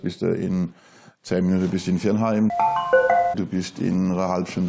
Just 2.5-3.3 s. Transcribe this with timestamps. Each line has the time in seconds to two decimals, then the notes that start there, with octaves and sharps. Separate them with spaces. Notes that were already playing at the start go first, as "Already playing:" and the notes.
Already playing: F5
2.60 A5
2.76 C6
2.93 C5
3.10 F5